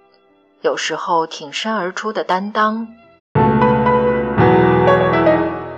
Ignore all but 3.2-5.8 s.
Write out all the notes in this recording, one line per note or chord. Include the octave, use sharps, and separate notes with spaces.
C#2 B2 A3 A4 A5
B4 B5
B4 B5
E1 E2 B2 F#3 B3
C#5
C#5
E4 E5
D#4 D#5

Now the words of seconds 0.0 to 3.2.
有时候挺身而出的担当